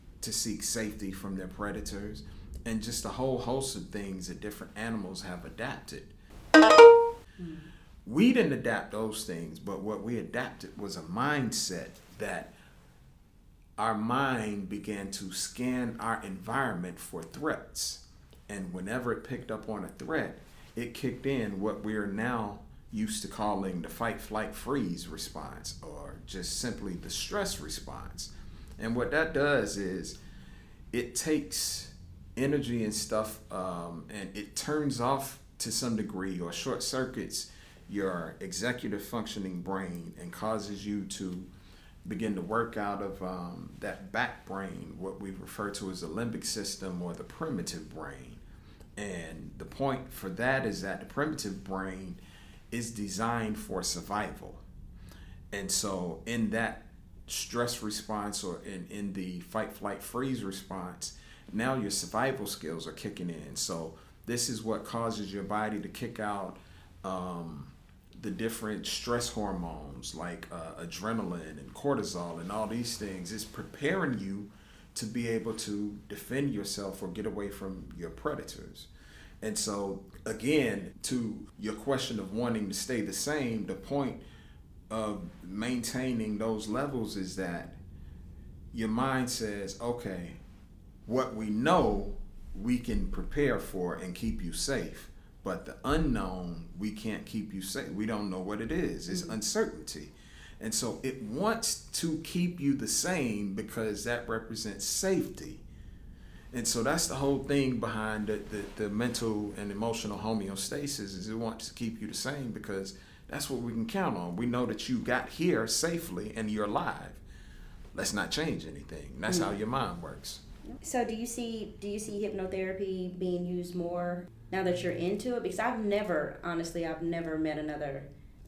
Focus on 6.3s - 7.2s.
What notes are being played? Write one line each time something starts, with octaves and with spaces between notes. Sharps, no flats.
D#4
A3
D#5
A#4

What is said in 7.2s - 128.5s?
Mm. We didn't adapt those things, but what we adapted was a mindset that our mind began to scan our environment for threats. And whenever it picked up on a threat, it kicked in what we are now used to calling the fight, flight, freeze response, or just simply the stress response. And what that does is it takes energy and stuff um, and it turns off to some degree or short circuits your executive functioning brain and causes you to begin to work out of um, that back brain, what we refer to as the limbic system or the primitive brain. And the point for that is that the primitive brain is designed for survival. And so, in that stress response or in, in the fight, flight, freeze response, now your survival skills are kicking in. So, this is what causes your body to kick out um, the different stress hormones like uh, adrenaline and cortisol and all these things. It's preparing you to be able to defend yourself or get away from your predators. And so, again, to your question of wanting to stay the same, the point of maintaining those levels is that your mind says, okay, what we know we can prepare for and keep you safe. But the unknown, we can't keep you safe. We don't know what it is. It's mm-hmm. uncertainty. And so it wants to keep you the same because that represents safety. And so that's the whole thing behind the, the, the, mental and emotional homeostasis is it wants to keep you the same because that's what we can count on. We know that you got here safely and you're alive. Let's not change anything. That's mm-hmm. how your mind works. So do you see do you see hypnotherapy being used more now that you're into it? Because I've never, honestly, I've never met another